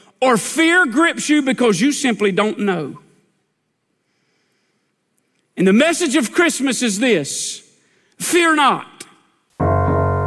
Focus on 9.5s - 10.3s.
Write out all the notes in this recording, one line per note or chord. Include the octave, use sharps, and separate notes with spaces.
F#1
F#1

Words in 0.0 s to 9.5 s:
or fear grips you because you simply don't know. And the message of Christmas is this fear not.